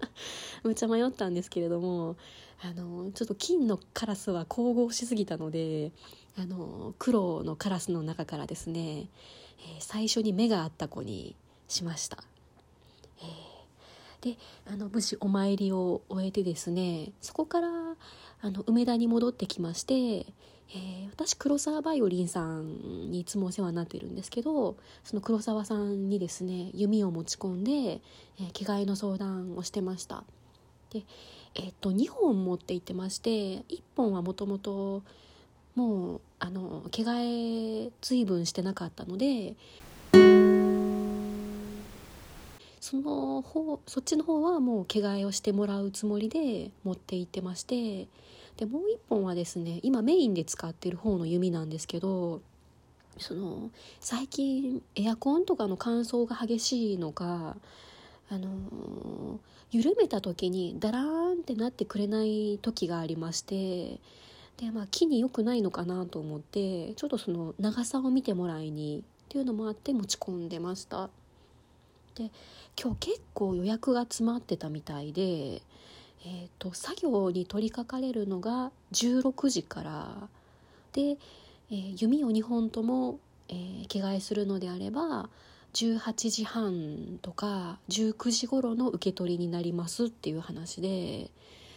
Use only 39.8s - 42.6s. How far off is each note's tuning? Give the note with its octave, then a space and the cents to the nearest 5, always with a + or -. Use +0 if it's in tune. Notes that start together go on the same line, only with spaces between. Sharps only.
G#3 +0 F#4 +0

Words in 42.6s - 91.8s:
その方そっちの方はもう着替えをしてもらうつもりで持って行ってましてでもう一本はですね今メインで使ってる方の弓なんですけどその最近エアコンとかの乾燥が激しいのかあの緩めた時にダラーンってなってくれない時がありましてでまあ木に良くないのかなと思ってちょっとその長さを見てもらいにっていうのもあって持ち込んでました。で 今日結構予約が詰まってたみたいで、えーと、作業に取り掛かれるのが16時から で、えー、弓を2本とも、えー、着替えするのであれば 18時半とか19時頃の受け取りになりますっていう話で。